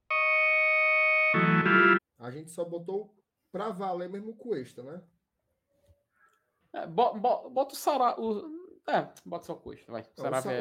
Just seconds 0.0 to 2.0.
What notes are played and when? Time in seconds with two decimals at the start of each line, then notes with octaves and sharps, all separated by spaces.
0.11 D#5 C#6
1.34 E3 F#3 A3
1.66 G3 E4 F4